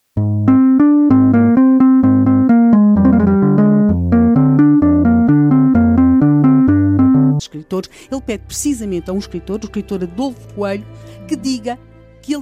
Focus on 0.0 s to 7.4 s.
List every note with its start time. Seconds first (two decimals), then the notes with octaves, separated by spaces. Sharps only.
0.17 G#2
0.48 C4
0.80 D4
1.10 G#2 C4
1.34 A#3
1.57 C4
1.80 C4
2.03 G#2 C4
2.26 C4
2.49 A#3
2.73 G#3
2.96 F2 G3
3.05 C4
3.13 A#3
3.19 G#3
3.27 G3
3.42 D3
3.58 G#3
3.89 F2
4.12 A#3
4.36 D3 C4
4.59 D4
4.82 F2 D4
5.05 A#3
5.28 D3 D4
5.51 C4
5.74 F2 A#3
5.98 C4
6.21 D3 D4
6.44 C4
6.68 G2 D4
6.99 C4
7.14 D3